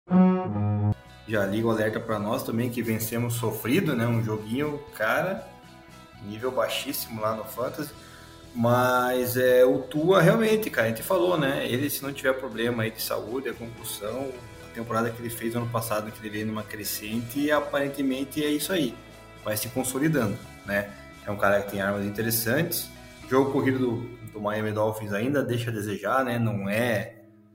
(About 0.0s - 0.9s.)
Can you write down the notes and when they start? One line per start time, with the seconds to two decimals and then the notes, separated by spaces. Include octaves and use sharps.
0.11 F#3
0.51 G#2